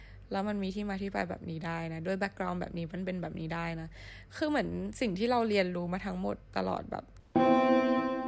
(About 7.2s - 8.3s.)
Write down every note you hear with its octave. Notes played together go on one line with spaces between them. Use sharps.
B3 C4 E4 G5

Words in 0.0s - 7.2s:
แล้วมันมีที่มาที่ไปแบบนี้ได้นะ ด้วย background แบบนี้มันเป็นแบบนี้ได้นะ คือเหมือนสิ่งที่เราเรียนรู้มาทั้งหมดตลอดแบบ